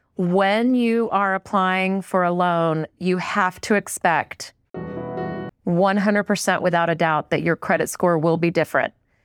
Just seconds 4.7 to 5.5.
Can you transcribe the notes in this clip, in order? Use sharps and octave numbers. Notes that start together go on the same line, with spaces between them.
E2 B2 G3 F#4
E4
E2 B2 G3 F#4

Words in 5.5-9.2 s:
100% without a doubt that your credit score will be different.